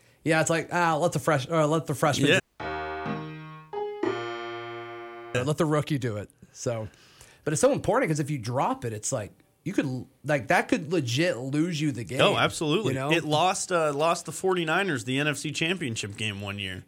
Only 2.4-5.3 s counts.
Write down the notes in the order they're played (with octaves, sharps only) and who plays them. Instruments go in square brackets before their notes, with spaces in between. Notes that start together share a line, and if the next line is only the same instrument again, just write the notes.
[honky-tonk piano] D#2
D#3
G#4
A#2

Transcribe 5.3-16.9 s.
do it, let the rookie do it. So, but it's so important because if you drop it, it's like you could like that could legit lose you the game. Oh, absolutely. You know, It lost uh, lost the 49ers the NFC Championship game one year.